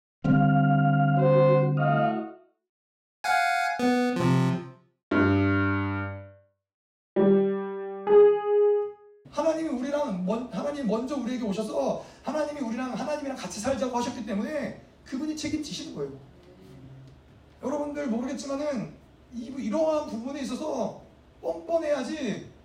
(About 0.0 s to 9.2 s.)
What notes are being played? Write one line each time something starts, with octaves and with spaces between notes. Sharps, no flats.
D3 G3 C4 F5
F#4 C5
A3 E4 F#4 D#5 F5
F5 F#5 G#5
B3
C3 F3
G2
G3
G#4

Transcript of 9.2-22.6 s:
하나님이 우리랑 먼, 하나님 먼저 우리에게 오셔서 하나님이 우리랑 하나님이랑 같이 살자고 하셨기 때문에 그분이 책임지시는 거예요. 여러분들 모르겠지만은 이, 이러한 부분에 있어서 뻔뻔해야지